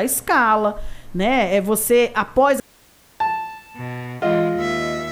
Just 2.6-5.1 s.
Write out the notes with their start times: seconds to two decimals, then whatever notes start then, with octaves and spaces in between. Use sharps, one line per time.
3.20 A5
3.76 B2
4.22 E3 G#3 F4 D#5
4.55 D#2 E5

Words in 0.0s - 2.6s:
escala, né? É você após